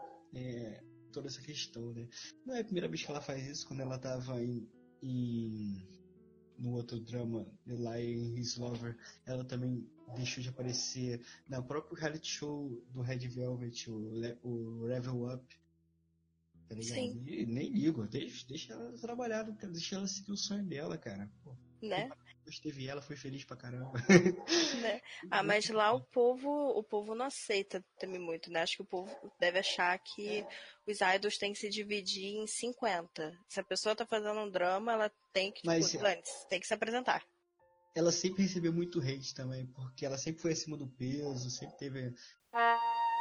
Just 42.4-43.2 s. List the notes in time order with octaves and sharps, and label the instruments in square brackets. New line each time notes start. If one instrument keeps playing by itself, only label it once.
[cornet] A#3 [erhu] A#5